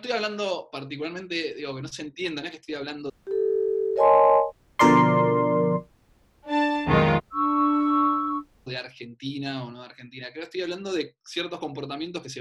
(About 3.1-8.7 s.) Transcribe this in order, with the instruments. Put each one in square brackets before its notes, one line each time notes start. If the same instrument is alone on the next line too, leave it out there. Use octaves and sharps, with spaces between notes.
[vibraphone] G4 A4
A#4 C#5 D#5 G#5 A5 C6
[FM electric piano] B2 D3 F3 A#4 D5 C6
[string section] D4 A5
B1 F2 D#3 F#3 G#3 F4
[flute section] D4 C#6 E6